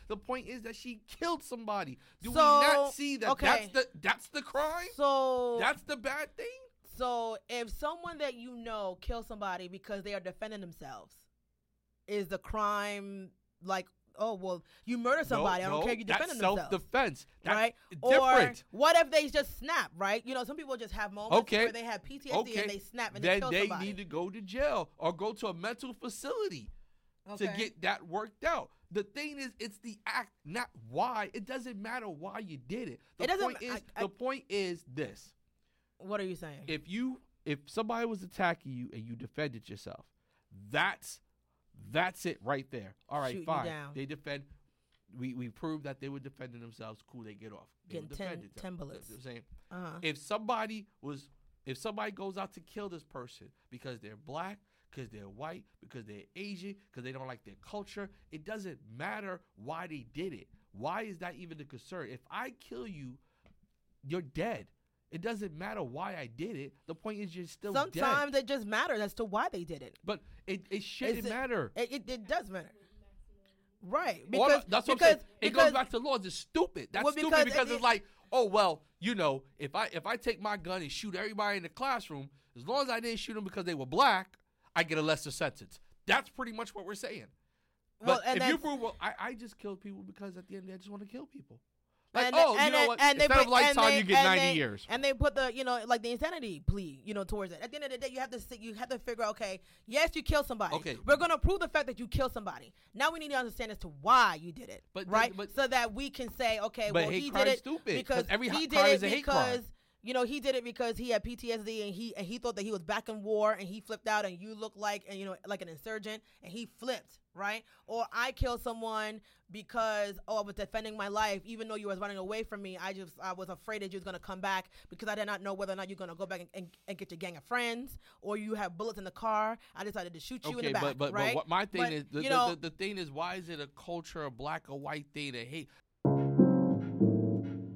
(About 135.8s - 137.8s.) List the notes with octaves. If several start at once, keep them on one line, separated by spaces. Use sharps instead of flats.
C#2
C#3 F#3 C4 D#4
A1
A2 F#3 A#3 D#4
F#2